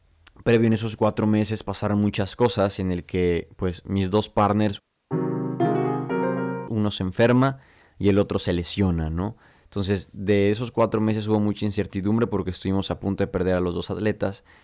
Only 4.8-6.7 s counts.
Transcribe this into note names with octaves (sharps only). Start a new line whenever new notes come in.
C3 D#3 F#3
C3 D#3 G#3 F4
F#4
G#4
C3 F#3 A#4
C5
A#4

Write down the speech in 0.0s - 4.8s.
previo en esos cuatro meses pasaron muchas cosas en el que pues mis dos partners,